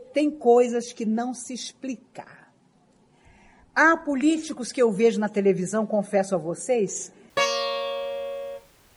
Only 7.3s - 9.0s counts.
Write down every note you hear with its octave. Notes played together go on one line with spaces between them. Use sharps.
A#3 C#5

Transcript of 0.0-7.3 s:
tem coisas que não se explicam. Há políticos que eu vejo na televisão, confesso a vocês,